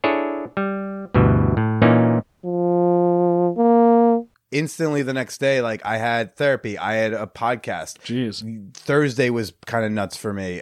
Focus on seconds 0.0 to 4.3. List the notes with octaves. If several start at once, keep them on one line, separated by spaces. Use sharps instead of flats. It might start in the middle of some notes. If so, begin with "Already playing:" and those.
D4 E4 G#4 A4 C#5
G3
D2 G2 B2 E3
A2
A#2 E3 A#3 C#4 D#4
F3
A#3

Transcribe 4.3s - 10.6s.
instantly the next day, like I had therapy. I had a podcast. Jeez. Thursday was kind of nuts for me.